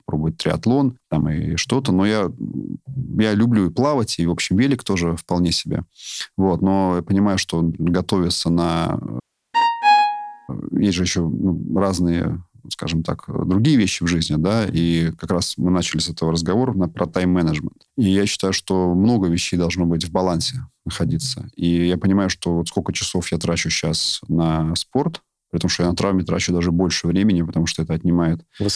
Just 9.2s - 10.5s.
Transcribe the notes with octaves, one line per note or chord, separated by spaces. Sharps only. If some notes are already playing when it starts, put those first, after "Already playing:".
A#5
G#5